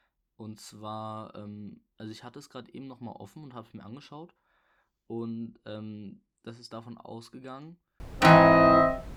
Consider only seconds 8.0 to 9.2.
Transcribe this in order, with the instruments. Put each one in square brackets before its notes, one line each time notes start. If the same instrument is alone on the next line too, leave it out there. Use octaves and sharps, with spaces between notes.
[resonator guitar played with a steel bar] G#2 E3 [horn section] C4 D#5 E5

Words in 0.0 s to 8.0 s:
Und zwar, ähm, also ich hatte es gerade eben nochmal offen und habe es mir angeschaut. Und ähm, das ist davon ausgegangen,